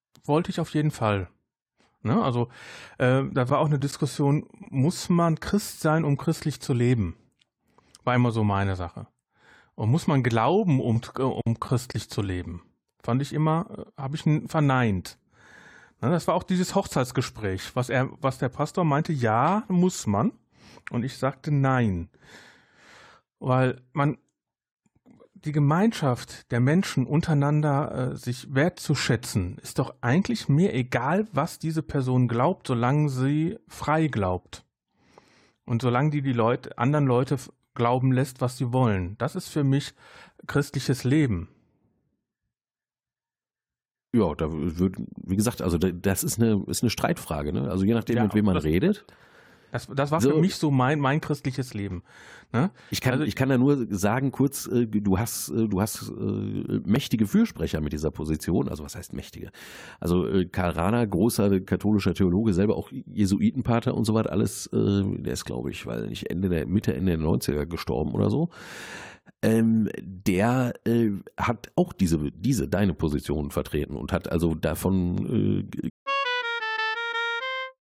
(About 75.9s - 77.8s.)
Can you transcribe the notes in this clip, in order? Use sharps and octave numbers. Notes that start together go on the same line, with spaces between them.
C#5
B4
A#4
A4
A4
A#4
A#4
C5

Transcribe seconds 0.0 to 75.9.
wollte ich auf jeden Fall. Ne? Also äh, da war auch eine Diskussion, muss man Christ sein, um christlich zu leben? War immer so meine Sache. Und muss man glauben, um, um christlich zu leben? Fand ich immer, äh, habe ich verneint. Ne, das war auch dieses Hochzeitsgespräch, was er, was der Pastor meinte, ja, muss man. Und ich sagte nein. Weil man die Gemeinschaft der Menschen untereinander äh, sich wertzuschätzen, ist doch eigentlich mir egal, was diese Person glaubt, solange sie frei glaubt. Und solange die die Leute, anderen Leute glauben lässt, was sie wollen. Das ist für mich christliches Leben. Ja, da wird, wie gesagt, also da- das ist eine, ist eine Streitfrage, ne? Also je nachdem, Ja, mit wem man das- redet. Das, das war So. für mich so mein, mein christliches Leben. Ne? Ich kann, Also- ich kann da nur sagen, kurz, äh, du hast, äh, du hast äh, mächtige Fürsprecher mit dieser Position. Also was heißt mächtige? Also Karl Rahner, großer katholischer Theologe, selber auch Jesuitenpater und so weiter, alles, der ist, glaube ich, weil nicht Ende der Mitte, Ende der 90er gestorben oder so. Ähm, der äh, hat auch diese, diese, deine Position vertreten und hat also davon äh,